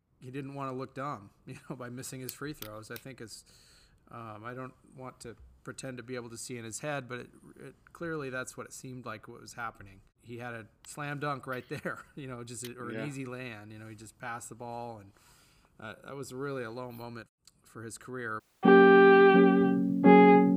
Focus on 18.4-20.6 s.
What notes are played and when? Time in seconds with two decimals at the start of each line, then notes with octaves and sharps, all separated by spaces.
18.64 F#3 A#3 C#4 G4
19.34 F#3 A#3 C#4
20.04 F#3 A#3 C#4 G#4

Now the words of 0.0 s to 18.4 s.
he didn't want to look dumb, you know, by missing his free throws. I think is, um, I don't want to pretend to be able to see in his head, but it, it, clearly that's what it seemed like what was happening. He had a slam dunk right there, you know, just a, or yeah. an easy land. You know, he just passed the ball, and uh, that was really a low moment for his career.